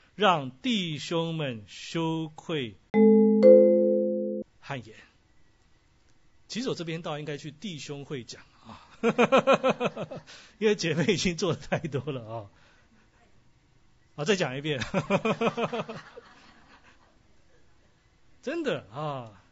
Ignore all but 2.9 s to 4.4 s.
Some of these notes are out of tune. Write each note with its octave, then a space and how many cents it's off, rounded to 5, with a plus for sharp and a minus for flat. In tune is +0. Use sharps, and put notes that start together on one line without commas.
G#3 +20 C4 +0 A4 +10
F4 +0 A4 +0 C5 -25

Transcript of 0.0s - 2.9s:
让弟兄们羞愧